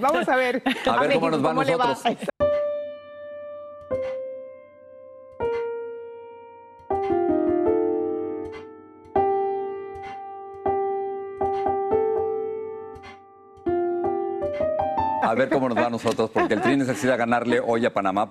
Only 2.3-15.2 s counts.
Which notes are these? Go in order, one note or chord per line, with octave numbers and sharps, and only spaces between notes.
D5
C5
A#4
G4
F4
D#4
F4
A4
G4
G4
G4
G4
A4
G4
F4
G4
D5
D#5
G5
A5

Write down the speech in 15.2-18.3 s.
A ver cómo nos va a nosotros, porque el Tri necesita ganarle hoy a Panamá